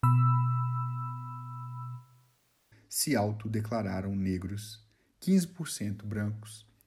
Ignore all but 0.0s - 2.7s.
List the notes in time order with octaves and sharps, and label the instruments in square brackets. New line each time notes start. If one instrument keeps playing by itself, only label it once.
[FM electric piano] B2 B5 E6